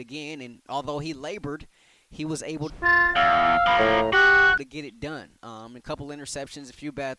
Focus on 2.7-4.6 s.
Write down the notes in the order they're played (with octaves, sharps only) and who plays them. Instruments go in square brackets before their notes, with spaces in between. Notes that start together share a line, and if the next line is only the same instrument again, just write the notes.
[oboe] F4 [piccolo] A6
[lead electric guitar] E2 [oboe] F5 [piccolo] E6
[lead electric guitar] F3 A#3 [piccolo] B5
[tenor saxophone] A2 [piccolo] A#5
[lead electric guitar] F#4 [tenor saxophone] G4 [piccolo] F#6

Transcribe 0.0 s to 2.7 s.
again. And although he labored, he was able